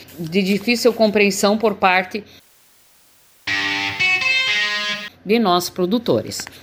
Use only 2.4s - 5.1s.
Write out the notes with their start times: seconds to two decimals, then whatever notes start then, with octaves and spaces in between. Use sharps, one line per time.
3.48 G2
4.00 F#4
4.21 C5
4.48 G#3